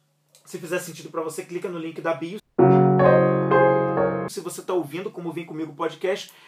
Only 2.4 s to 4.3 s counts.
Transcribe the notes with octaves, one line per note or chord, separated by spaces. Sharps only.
C#3 F#3 A#3
C#5
C5 D#5
G#4 C5
A#4 C#5